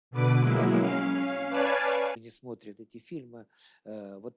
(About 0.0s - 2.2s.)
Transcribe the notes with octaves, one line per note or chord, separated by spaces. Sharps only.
B2 D3 B4 D6
F#3 G#3 A#3 E4
C#4 F5
B4 C#5 D5 F5 G#5 A5